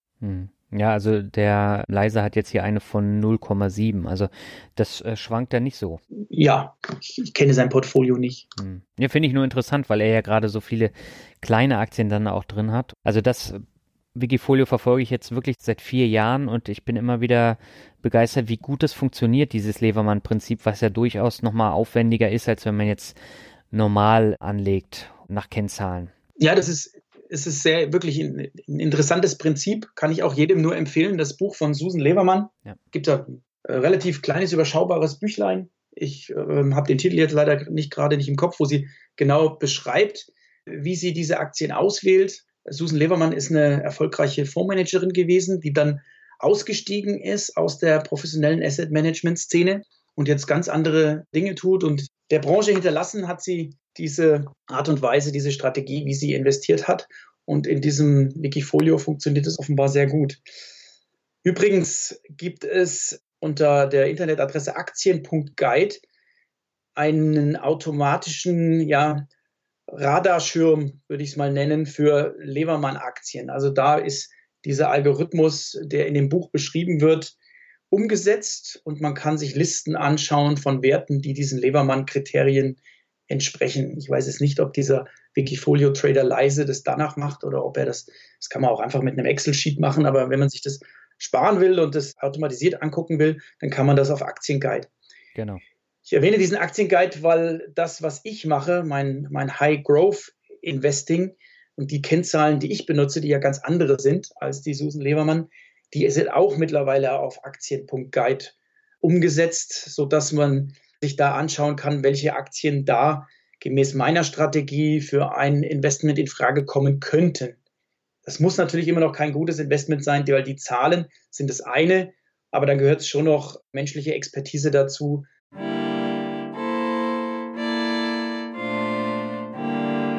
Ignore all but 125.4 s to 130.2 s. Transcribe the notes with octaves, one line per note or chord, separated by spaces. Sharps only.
D3 G3 A#3 E4 G4
A#3 E4 A4 C5
A#3 E4 A4 D5
A#2 A3 D4 F4 C5
D3 G3 A#3 E4 G4